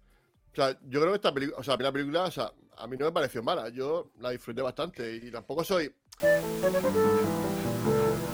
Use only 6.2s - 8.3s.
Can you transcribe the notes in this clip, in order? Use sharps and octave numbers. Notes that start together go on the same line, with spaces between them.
E3 D5
A3
F#3 C#5
C#5
G2 C5
A4
G#2
E3
G3
A#2
C#2 A4
E3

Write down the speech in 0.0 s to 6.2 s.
O sea, yo creo que esta película, o sea, la película, o sea, a mí no me pareció mala. Yo la disfruté bastante y tampoco soy.